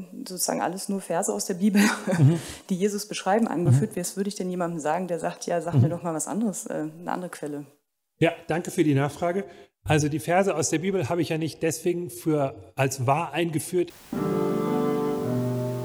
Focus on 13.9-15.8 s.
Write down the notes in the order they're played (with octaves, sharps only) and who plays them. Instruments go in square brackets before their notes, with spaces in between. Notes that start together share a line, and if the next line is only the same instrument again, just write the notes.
[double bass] D3 [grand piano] G3
[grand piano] F3
A3
B3
[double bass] B2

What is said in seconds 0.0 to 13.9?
sozusagen alles nur Verse aus der Bibel, mhm. die Jesus beschreiben, angeführt. Mhm. Was würde ich denn jemandem sagen, der sagt, ja, sag mhm. mir doch mal was anderes, äh, eine andere Quelle? Ja, danke für die Nachfrage. Also die Verse aus der Bibel habe ich ja nicht deswegen für als wahr eingeführt